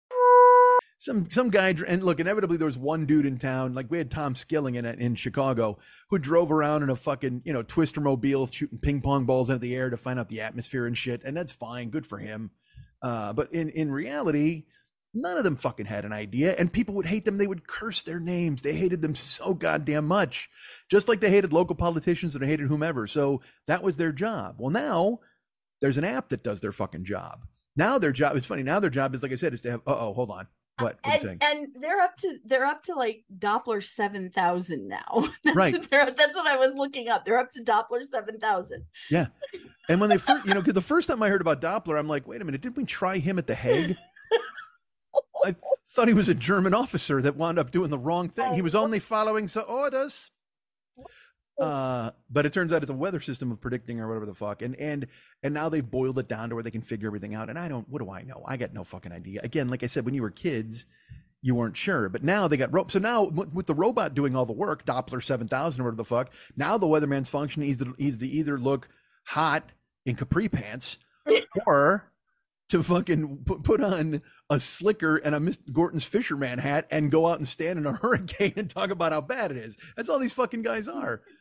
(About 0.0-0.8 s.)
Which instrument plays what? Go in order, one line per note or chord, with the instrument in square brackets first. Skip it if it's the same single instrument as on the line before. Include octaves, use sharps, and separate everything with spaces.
[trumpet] B4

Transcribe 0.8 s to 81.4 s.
some some guy, and look, inevitably there was one dude in town. Like we had Tom Skilling in in Chicago, who drove around in a fucking you know twister mobile, shooting ping pong balls into the air to find out the atmosphere and shit. And that's fine, good for him. Uh, but in in reality, none of them fucking had an idea, and people would hate them. They would curse their names. They hated them so goddamn much, just like they hated local politicians and they hated whomever. So that was their job. Well, now there's an app that does their fucking job. Now their job, it's funny, now their job is, like I said, is to have, uh oh, hold on. What? What and, and they're up to they're up to like Doppler seven thousand now. That's Right. What that's what I was looking up. They're up to Doppler seven thousand. Yeah. And when they first, you know, because the first time I heard about Doppler, I'm like, wait a minute, didn't we try him at the Hague? I thought he was a German officer that wound up doing the wrong thing. He was only following orders. Uh, but it turns out it's a weather system of predicting or whatever the fuck. And and and now they've boiled it down to where they can figure everything out. And I don't. What do I know? I got no fucking idea. Again, like I said, when you were kids, you weren't sure. But now they got rope. So now with with the robot doing all the work, Doppler seven thousand or whatever the fuck. Now the weatherman's function is to, is to either look hot in capri pants or to fucking put, put on a slicker and a Miss Gorton's fisherman hat and go out and stand in a hurricane and talk about how bad it is. That's all these fucking guys are.